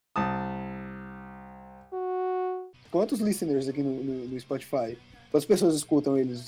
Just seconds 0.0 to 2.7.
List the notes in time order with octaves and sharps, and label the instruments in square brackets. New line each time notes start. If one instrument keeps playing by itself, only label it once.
[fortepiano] C2 A5 D#6
[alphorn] F#4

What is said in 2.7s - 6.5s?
quantos listeners aqui no, no- no Spotify? Quantas pessoas escutam eles?